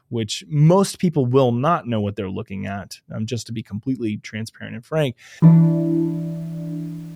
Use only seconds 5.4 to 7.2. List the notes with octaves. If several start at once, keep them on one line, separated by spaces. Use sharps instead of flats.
E3 D4 E4